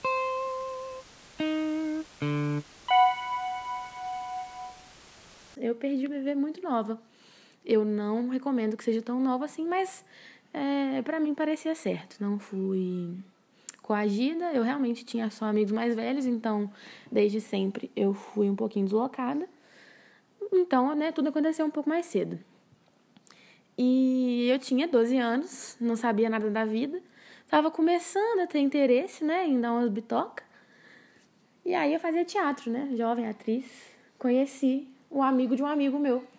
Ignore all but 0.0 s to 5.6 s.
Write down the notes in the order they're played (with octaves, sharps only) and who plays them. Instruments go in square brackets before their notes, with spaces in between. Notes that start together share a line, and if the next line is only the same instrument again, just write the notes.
[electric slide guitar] C5
D#4
D3
[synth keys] F#5 B5